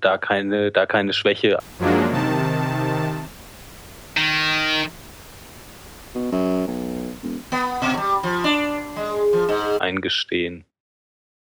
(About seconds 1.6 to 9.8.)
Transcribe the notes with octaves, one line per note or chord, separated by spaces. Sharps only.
F#2 F3 F#3 G#3 A#3 D4
C3 D#3 A5
D#3
B2
F#2
B1
E1
B3
B2
G3
F3
D4
G#3
F3
G#2